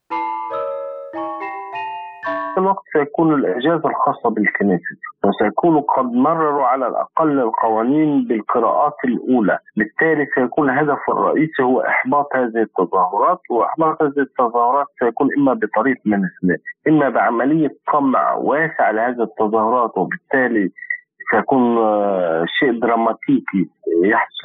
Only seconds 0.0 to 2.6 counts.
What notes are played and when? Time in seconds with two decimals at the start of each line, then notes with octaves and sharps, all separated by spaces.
0.10 E4 B4 A5 B5 D6 C7
0.50 A#4 C#5 D#5 D#6 E6
1.13 E4 D#5 G#5 A#5 C#6
1.40 G4 G5 B5 A#6 C7 E7
1.73 F5 A5 A#6 D#7 F7
2.23 D4 E5 B5 C#6 G6 A6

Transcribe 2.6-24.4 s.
الوقت سيكون الإعجاز الخاصة بالكنيسة وسيكونوا قد مرروا على الأقل القوانين بالقراءات الأولى. بالتالي سيكون الهدف الرئيسي هو إحباط هذه التظاهرات وإحباط هذه التظاهرات سيكون إما بطريق من اثنين إما بعملية قمع واسع لهذه التظاهرات وبالتالي سيكون آه، شيء دراماتيكي يحدث